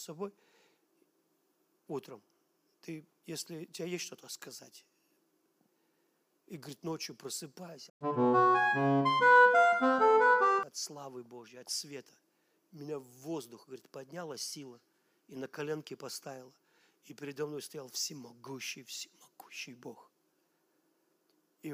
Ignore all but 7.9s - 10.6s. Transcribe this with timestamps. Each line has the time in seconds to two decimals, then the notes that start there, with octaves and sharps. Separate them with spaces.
8.03 D3
8.15 B2
8.33 F#4
8.54 G#5
8.74 C#3
9.05 C6
9.21 B4
9.54 F5
9.81 C4
10.00 A4
10.20 B4
10.41 G4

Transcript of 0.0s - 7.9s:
с собой утром. Ты, если у тебя есть что-то сказать. И, говорит, ночью просыпаясь